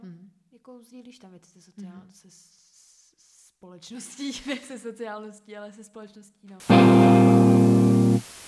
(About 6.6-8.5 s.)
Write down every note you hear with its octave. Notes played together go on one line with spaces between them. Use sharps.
A#2 G3 A#3 C4 F4